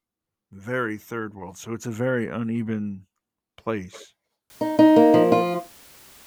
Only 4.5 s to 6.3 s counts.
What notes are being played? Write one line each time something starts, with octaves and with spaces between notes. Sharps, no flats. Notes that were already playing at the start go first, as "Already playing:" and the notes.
D#4
D#4
A#3
F3
F4